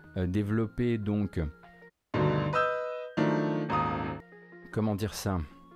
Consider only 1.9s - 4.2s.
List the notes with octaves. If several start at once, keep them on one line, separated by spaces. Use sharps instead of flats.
D2 G2 B2 D3 D#3
B4 D#5 D#6 E6 G6
D#3 F3 F#3 A3 D4
D#1 G#1 D#2 A#5 D#6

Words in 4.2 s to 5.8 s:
comment dire ça,